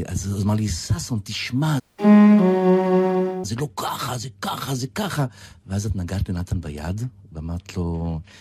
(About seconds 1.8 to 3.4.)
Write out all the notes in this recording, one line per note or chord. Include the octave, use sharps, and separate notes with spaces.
G#3
F#3